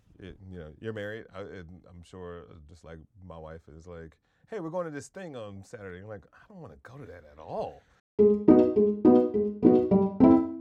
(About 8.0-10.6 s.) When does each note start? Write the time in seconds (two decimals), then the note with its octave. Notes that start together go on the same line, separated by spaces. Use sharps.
8.19 G#3
8.48 B3 D#4 F#4
8.76 G#3
9.05 B3 D#4 F#4
9.34 G#3
9.63 B3 D#4 F#4
9.91 G3
10.20 C4 E4